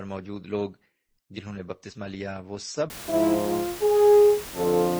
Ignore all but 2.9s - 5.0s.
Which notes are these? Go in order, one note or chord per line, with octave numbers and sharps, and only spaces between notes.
G#2 F3 E4
F4
G#4
F2 D3 F3 A4